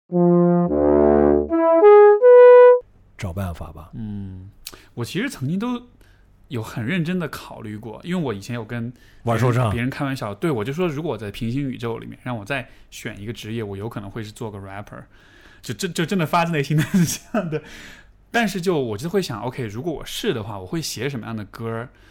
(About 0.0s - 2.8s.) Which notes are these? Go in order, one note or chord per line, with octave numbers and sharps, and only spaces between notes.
F3
D2
E4
G#4
B4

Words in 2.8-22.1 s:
找办法吧。嗯，我其实曾经都有很认真的考虑过，因为我以前有跟 玩说唱别人开玩笑，对我就说，如果我在平行宇宙里面让我再选一个职业，我有可能会是做个 rapper，就这就真的发自内心的是这样的。但是就我就会想，OK，如果我是的话，我会写什么样的歌？